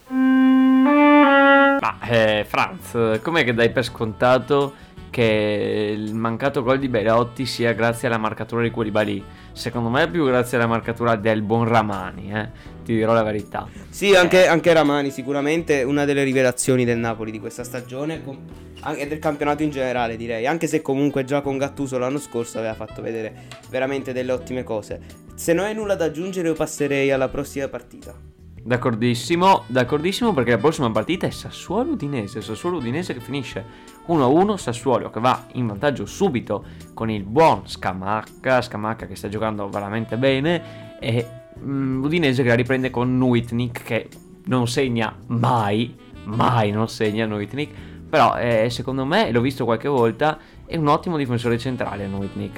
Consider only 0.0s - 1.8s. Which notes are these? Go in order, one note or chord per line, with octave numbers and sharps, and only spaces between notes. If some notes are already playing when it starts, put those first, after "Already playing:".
C4
D4
C#4